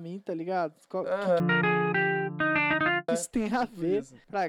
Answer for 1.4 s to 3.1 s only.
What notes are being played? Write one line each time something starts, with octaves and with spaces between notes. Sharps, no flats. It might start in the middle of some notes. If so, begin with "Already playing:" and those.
Already playing: D3 F3
A#4
G#4
G4
D#4
D4
D#4
D#4
F4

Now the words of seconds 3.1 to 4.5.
que isso tem a ver? isso. Pra-